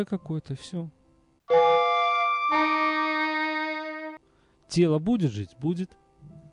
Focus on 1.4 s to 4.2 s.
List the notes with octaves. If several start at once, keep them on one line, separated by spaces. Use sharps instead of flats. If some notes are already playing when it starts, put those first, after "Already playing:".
B4 F5 G#5 D6
D#4 A5 A#5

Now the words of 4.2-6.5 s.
Тело будет жить? Будет.